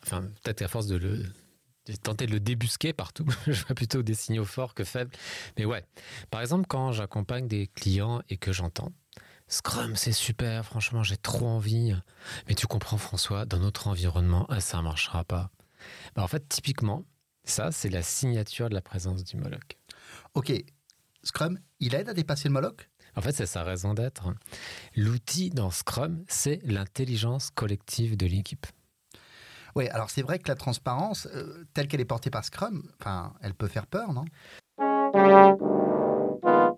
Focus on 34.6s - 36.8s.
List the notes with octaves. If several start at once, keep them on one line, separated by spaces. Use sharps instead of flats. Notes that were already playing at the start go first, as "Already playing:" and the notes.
G#3 C#4
D2 C#3 G3
D2 G2 B2 D#3 G3
A#1 D#3 G#3 B3 F4